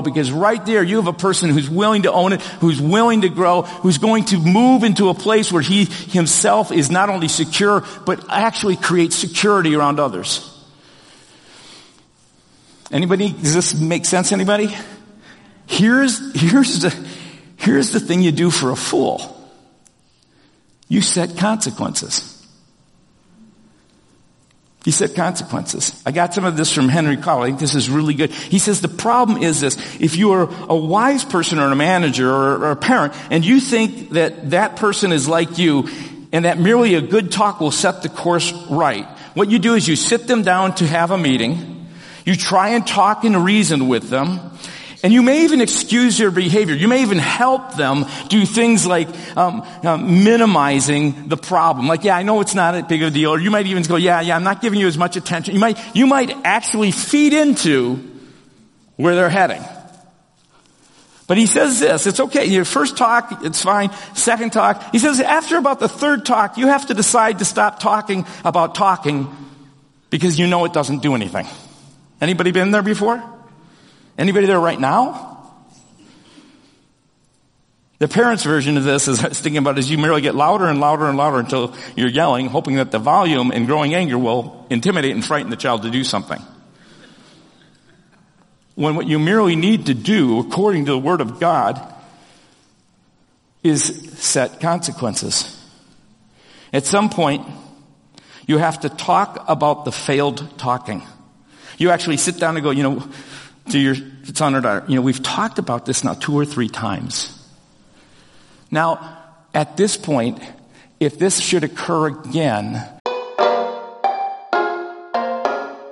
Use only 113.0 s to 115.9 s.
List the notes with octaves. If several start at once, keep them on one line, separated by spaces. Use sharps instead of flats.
B4
G3 A#3 B4
G5
F4 G#4
A#3 C5 F5
C#3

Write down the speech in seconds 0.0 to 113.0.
Because right there, you have a person who's willing to own it, who's willing to grow, who's going to move into a place where he himself is not only secure, but actually creates security around others. Anybody? Does this make sense? Anybody? Here's, here's the, here's the thing you do for a fool. You set consequences. He set consequences. I got some of this from Henry Cloud. I think this is really good. He says the problem is this. If you are a wise person or a manager or a parent and you think that that person is like you and that merely a good talk will set the course right, what you do is you sit them down to have a meeting. You try and talk and reason with them. And you may even excuse your behavior. You may even help them do things like um, um, minimizing the problem. Like, yeah, I know it's not a big of a deal. Or you might even go, yeah, yeah, I'm not giving you as much attention. You might, you might actually feed into where they're heading. But he says this, it's okay. Your first talk, it's fine. Second talk, he says after about the third talk, you have to decide to stop talking about talking because you know it doesn't do anything. Anybody been there before? Anybody there right now? The parents' version of this, as I was thinking about, is you merely get louder and louder and louder until you're yelling, hoping that the volume and growing anger will intimidate and frighten the child to do something. When what you merely need to do, according to the Word of God, is set consequences. At some point, you have to talk about the failed talking. You actually sit down and go, you know, to your son or daughter, you know, we've talked about this now two or three times. Now, at this point, if this should occur again,